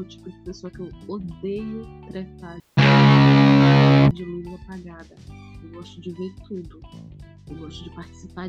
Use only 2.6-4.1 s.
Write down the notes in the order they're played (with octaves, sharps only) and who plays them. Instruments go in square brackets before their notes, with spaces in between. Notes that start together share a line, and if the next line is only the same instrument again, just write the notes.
[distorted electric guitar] C#2 C#3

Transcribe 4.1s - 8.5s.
de luz apagada. Eu gosto de ver tudo. Eu gosto de participar